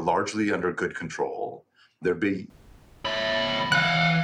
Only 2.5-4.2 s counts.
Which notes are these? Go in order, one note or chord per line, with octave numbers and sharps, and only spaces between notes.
F2 C#5 E5 B5
E3 F5 F#5 G#5 F#6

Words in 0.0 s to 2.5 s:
largely under good control. There'd be